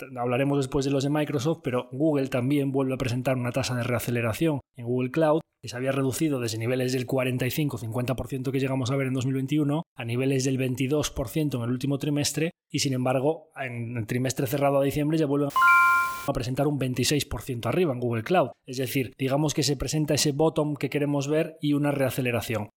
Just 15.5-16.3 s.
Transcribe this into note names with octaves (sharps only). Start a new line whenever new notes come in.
C6
F6
D7